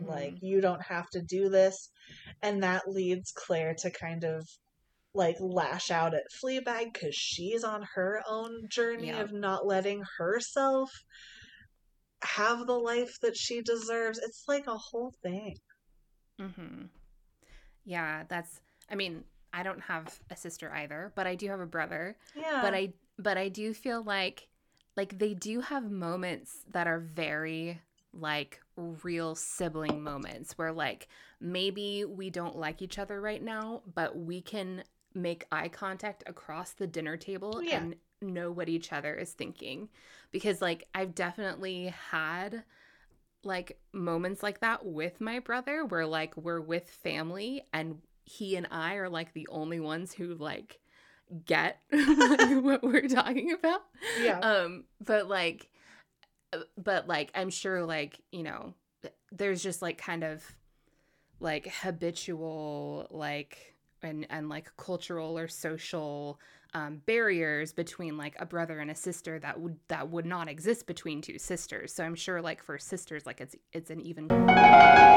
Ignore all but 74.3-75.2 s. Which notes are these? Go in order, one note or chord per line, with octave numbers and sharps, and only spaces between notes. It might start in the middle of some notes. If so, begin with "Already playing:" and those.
Already playing: B2 F#3 A#3
F#5
G#5
F#5
F5
F#5
G#5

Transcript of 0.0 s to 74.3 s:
Mhm. like you don't have to do this, and that leads Claire to kind of like lash out at Fleabag because she's on her own journey Yeah. of not letting herself have the life that she deserves. It's like a whole thing. hmm Yeah, that's. I mean, I don't have a sister either, but I do have a brother. Yeah, But I, but I do feel like, like they do have moments that are very like real sibling moments where like maybe we don't like each other right now, but we can make eye contact across the dinner table Yeah. and know what each other is thinking because like I've definitely had like moments like that with my brother where like we're with family and he and I are like the only ones who like get what we're talking about. yeah, Um but like but like I'm sure like, you know, there's just like kind of like habitual like and and like cultural or social um, barriers between like a brother and a sister that would that would not exist between two sisters. So I'm sure like for sisters like it's it's an even